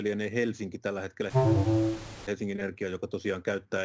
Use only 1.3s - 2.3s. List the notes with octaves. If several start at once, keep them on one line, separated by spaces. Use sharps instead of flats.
C3
A2
G2
A2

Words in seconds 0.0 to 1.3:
lienee Helsinki tällä hetkellä,